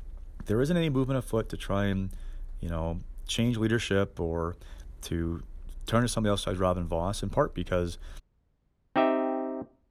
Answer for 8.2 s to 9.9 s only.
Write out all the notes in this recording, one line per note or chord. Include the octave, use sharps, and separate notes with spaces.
C4 D#4 G4 E5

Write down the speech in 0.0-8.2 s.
there isn't any movement afoot to try and, you know, change leadership or to turn to somebody else besides Robin Vos, in part because,